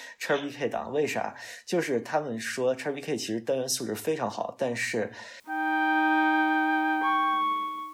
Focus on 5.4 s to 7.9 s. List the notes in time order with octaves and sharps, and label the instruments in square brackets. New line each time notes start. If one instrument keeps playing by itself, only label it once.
[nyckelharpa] D#4 [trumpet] G5
[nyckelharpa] C#6